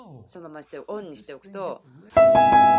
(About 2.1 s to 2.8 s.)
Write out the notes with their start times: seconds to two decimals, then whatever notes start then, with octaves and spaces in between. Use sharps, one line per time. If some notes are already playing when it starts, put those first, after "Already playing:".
2.17 E5
2.35 G#5
2.52 G#5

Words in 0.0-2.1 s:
そのまましてオンにしておくと、